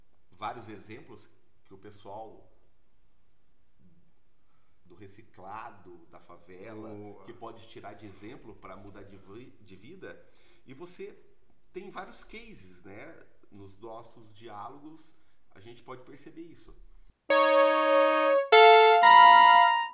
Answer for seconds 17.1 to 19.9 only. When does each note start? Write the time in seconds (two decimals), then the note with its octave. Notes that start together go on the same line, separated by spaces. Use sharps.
17.30 D#4 C#5
18.52 A4 F5
19.03 A#5 B5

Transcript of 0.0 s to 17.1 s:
vários exemplos que o pessoal do reciclado, da favela, Boa. que pode tirar de exemplo para mudar de, de vida. E você tem vários cases, né? Nos nossos diálogos a gente pode perceber isso.